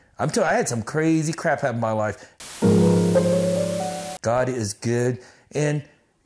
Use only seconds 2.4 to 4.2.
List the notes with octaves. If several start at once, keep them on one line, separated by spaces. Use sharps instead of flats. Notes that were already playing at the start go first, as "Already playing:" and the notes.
G#2 F3 G#3 A#4
B4
C5
C#5
D5
F#5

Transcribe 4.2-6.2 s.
God is good. And